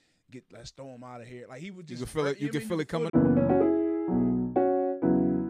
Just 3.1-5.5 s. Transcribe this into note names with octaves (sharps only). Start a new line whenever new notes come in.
F#1 F#2 E3 B3 E4
B3
C#4
C#4 F#4
E4 G#4
B1 B2 F#3
C#4 F#4
E2 C#3 F#3 B3 E4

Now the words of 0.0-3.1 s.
get let's throw him out of here. Like he would just You can feel it- I you can mean, feel it coming